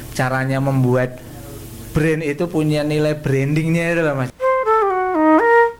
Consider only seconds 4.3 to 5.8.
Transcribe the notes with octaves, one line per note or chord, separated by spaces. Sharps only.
C5
A4
G4
F#4
D#4
A#4